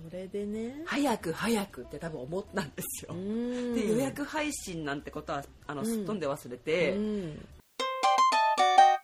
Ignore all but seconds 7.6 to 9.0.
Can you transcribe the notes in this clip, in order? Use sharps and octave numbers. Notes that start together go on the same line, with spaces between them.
C5
C5 D5 G5 C6
C6
D#5 E5 A5
F#4 D5
F#4 D#5 G5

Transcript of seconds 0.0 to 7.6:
それでね。早く早くって多分思ったんですよ。うん。で予約配信なんてことはあのすっ飛んで忘れて、うん。